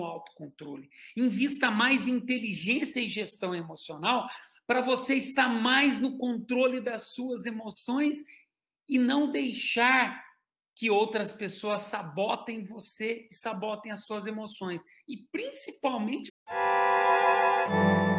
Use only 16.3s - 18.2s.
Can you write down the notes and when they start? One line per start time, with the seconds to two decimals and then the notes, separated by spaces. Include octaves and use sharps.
16.51 G4 B4 C5 F5 G#5 A5
17.68 G2 E3 F3 G3 A4 A6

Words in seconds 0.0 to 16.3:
autocontrole, invista mais em inteligência e gestão emocional para você estar mais no controle das suas emoções e não deixar que outras pessoas sabotem você e sabotem as suas emoções. E principalmente